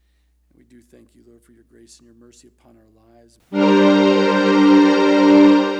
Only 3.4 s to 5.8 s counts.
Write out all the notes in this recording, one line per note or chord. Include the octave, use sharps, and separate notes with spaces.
G3 D4 A#4 C5 A#5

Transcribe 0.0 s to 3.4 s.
We do thank you, Lord, for your grace and your mercy upon our lives.